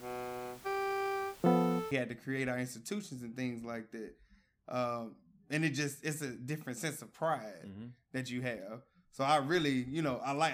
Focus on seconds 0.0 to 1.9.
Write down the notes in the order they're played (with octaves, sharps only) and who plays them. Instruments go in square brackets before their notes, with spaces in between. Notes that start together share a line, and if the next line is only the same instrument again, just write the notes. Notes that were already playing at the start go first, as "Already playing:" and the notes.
[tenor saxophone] B2
G4
[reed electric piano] F3 B3 [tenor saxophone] A4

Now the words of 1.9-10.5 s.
had to create our institutions and things like that. Um, and it just it's a different sense of pride Mm-hmm. that you have. So I really, you know, I like